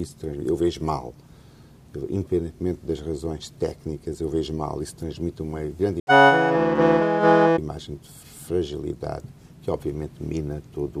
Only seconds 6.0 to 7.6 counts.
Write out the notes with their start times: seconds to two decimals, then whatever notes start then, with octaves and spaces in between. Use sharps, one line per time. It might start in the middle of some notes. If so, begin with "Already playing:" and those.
6.09 C#3 F#5
6.32 E3
6.54 D2
6.77 E3
7.00 G#3
7.22 E3